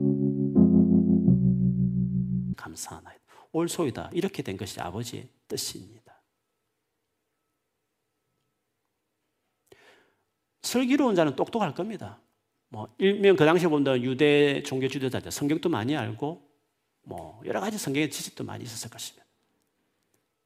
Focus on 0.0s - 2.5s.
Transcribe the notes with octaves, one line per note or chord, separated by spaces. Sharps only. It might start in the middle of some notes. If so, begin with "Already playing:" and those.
Already playing: C#3 G#3 C#4 F#4
F#2 F3 G#3 C4 F4
C#2 C3 F#3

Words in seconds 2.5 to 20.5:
감사하나이다. 올소이다. 이렇게 된 것이 아버지의 뜻입니다. 슬기로운 자는 똑똑할 겁니다. 뭐 일명 그 당시에 본다 유대 종교 지도자들 성경도 많이 알고 뭐 여러 가지 성경의 지식도 많이 있었을 것입니다.